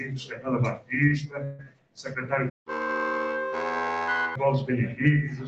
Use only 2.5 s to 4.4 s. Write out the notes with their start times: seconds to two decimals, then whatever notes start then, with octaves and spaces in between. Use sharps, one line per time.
2.68 D#2 C5
3.53 E2
4.08 B5 C6 F#6